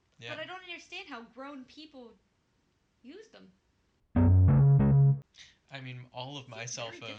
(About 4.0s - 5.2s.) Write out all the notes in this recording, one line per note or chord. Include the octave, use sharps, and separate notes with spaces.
F#2 B3
C#3 A3
C#3 G#3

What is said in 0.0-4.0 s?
Yeah. But I don't understand how grown people use them.